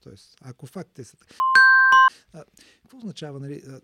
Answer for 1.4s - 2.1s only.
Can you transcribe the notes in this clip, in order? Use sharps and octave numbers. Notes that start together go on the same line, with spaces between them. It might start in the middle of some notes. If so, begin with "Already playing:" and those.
Already playing: C6
G6
C6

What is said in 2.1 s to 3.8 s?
А, какво означава нали,